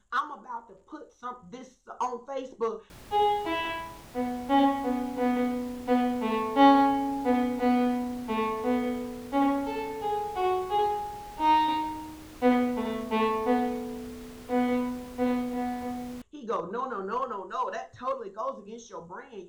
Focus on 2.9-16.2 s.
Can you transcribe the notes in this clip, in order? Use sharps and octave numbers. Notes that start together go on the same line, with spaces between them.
G#4
E4
B3
C#4
B3
B3
B3
A3
C#4
B3
B3
A3
B3
C#4
A4
G#4
F#4
G#4
D#4
B3
A3
A3
B3
B3
B3
B3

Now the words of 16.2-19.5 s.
He go, no, no, no, no, no. That totally goes against your brand.